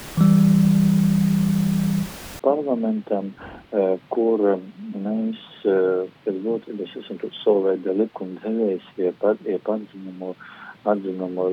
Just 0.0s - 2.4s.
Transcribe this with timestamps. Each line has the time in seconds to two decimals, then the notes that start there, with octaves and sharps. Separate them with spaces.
0.17 E3 G3